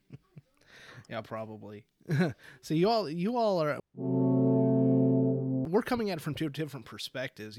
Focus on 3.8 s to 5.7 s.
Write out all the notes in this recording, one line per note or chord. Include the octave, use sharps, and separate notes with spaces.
C3 F#3 A3
C3